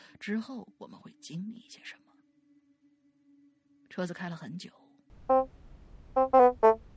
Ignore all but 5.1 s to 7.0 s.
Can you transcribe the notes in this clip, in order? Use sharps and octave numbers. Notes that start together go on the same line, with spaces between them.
C4
C4
C4
B3
A3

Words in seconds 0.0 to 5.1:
之后我们会经历一些什么。车子开了很久，